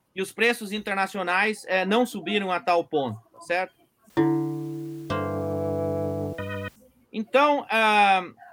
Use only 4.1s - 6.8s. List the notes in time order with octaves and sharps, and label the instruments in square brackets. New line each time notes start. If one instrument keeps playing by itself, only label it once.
[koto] D3 [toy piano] E4
[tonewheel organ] G2 D3 [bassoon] E3 [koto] A#3 C5
[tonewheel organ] G2 B4 D#5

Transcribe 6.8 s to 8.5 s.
Então, ah,